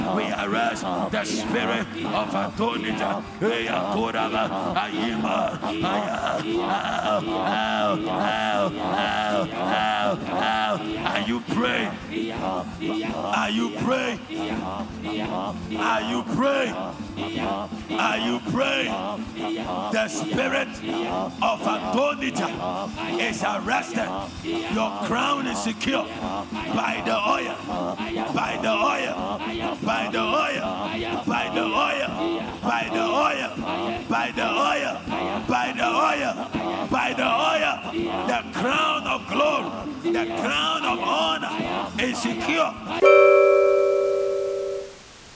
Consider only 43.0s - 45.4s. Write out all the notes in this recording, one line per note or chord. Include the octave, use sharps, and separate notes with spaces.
G4 B4 C#5 D5 E6 D7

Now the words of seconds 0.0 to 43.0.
We arrest the spirit of Adonijah. We Akoraba Ayima. Are you praying? Are you praying? Are you praying? Are you praying? The spirit of Adonijah is arrested. Your crown is secure by the oil, by the oil, by the oil, by the oil, by the oil, by the oil, by the oil, by the oil. The crown of glory, the crown of honor insecure,